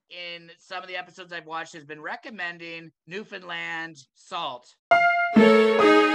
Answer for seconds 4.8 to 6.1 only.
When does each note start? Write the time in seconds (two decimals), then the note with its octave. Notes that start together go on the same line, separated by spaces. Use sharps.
4.91 F5
5.36 A3 A4 A#4 C#5
5.79 D#4 G#4 D#6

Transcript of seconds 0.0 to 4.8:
In some of the episodes I've watched, has been recommending Newfoundland salt.